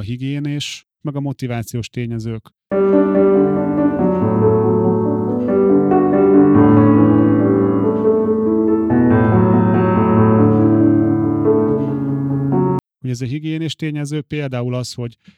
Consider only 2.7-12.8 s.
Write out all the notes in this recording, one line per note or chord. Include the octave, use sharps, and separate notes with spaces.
G3
D4
G3
D3
D4
D4
F#3
A2
A3
F#3
F#3
D4
B3
G3
D3
F#4
G3
D3
A2
C#4
E3
C#4
G3
C#4
A3
A3
A3
E4
A4
B2
A2
F#3
F#3
F#3
A2
A2
D3
E4
D3
D3
D3
A3
C#3
C#3
C#3
C#3
F#3